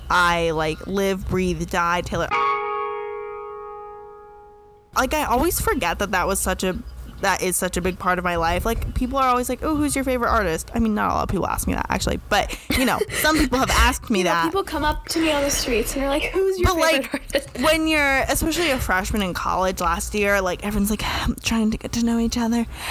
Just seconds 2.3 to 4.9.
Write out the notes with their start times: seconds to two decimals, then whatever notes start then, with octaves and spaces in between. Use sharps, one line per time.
2.31 G#4 A#4 C#6